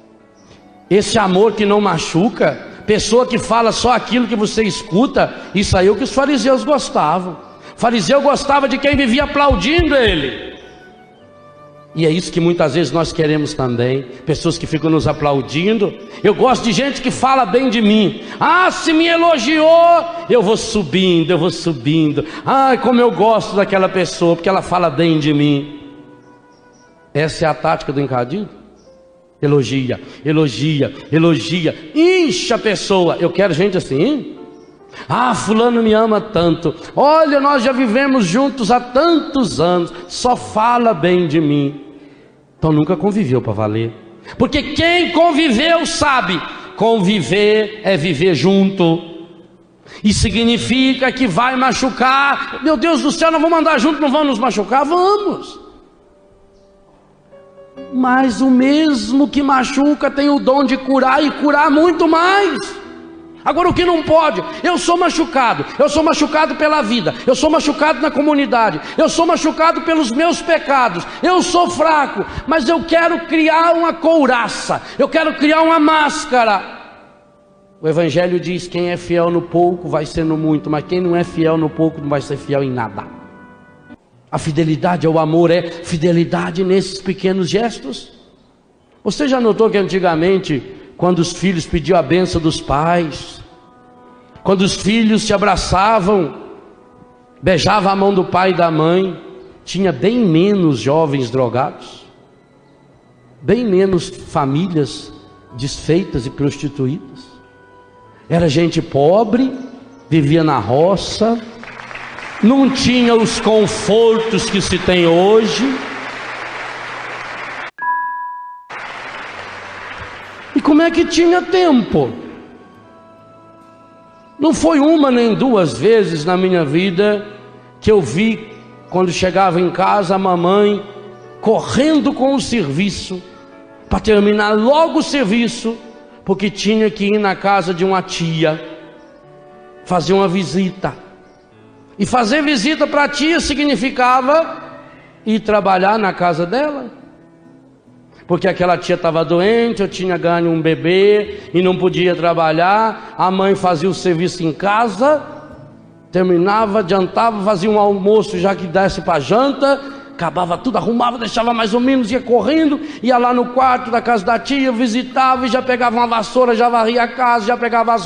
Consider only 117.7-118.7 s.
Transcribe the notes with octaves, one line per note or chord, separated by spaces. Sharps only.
B5 G#6